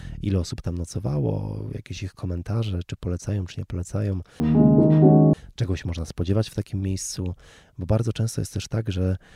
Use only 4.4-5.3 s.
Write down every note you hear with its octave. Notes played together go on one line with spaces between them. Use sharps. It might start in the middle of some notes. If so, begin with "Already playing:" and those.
Already playing: D#2
C#3 G#3
D#3
G#3 C#4 F#4